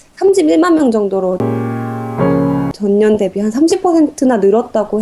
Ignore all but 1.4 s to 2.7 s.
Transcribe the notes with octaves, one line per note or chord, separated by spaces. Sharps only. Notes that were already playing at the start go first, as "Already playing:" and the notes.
Already playing: A#2 G#3 C#4 G4
C#2 C#3 F3 A#3 C#4